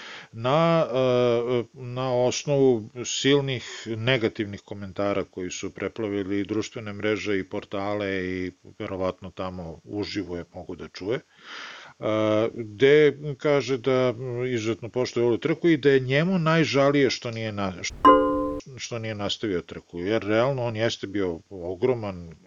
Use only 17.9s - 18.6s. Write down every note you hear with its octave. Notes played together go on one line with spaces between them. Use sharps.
D4 F#4 A4 C5 C6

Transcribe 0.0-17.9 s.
na, e, na osnovu silnih negativnih komentara koji su preplavili društvene mreže i portale i verovatno tamo uživo je mogu da čuje. Uh, gde kaže da izuzetno poštuje ovu trku i da je njemu najžalije što nije, na,